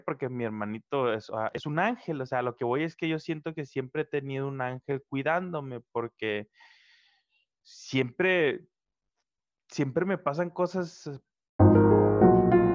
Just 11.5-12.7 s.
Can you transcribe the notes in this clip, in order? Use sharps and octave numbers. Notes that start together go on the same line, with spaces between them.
G#1 G#2 F3 D#4
A#4
G#4
B1 A#2 F3 F#4
F4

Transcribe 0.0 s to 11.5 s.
Porque mi hermanito es, ah, es un ángel, o sea, lo que voy es que yo siento que siempre he tenido un ángel cuidándome, porque siempre, siempre me pasan cosas